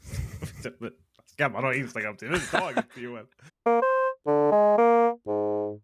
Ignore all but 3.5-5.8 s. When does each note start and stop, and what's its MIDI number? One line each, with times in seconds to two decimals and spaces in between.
3.66 3.78 58
3.82 4.09 72
4.27 4.49 50
4.52 4.76 56
4.78 5.08 58
5.27 5.72 44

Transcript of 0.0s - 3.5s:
Ska man ha Instagram till överhuvudtaget Joel?